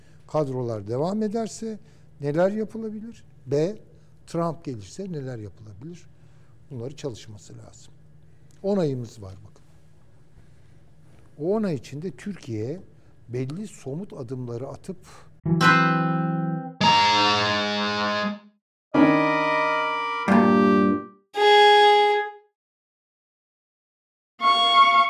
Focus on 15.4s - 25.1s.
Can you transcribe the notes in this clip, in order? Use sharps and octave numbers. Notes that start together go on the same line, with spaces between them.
E3 F#3
C4 B4 C5
G#3 A#5
D#3 C#4 D4 A#4 D#5 B5 D6
G2 A#2 G4
G#4
F5 C#6